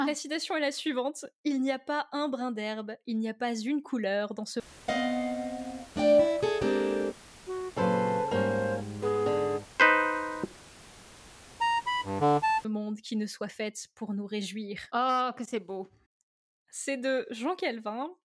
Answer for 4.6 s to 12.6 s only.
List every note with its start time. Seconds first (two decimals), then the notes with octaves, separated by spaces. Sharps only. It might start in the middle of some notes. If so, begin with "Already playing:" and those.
4.88 B3 C4 D#5 F5 F#5
5.96 A3 D4 D5 G5
6.19 E4
6.43 G#4 A4
6.61 G#3 A#3 C4 D4 G4 A4
7.47 F#4
7.76 A#2 C#3 F#3 C4 A4 B4 C5
8.31 G#2 G3 G#3 A#3 C#4 C5
9.02 B3 G#4
9.26 D3
9.80 D#4 B4 C5
11.61 A#5
11.86 B5
12.04 G2
12.21 D3
12.43 A5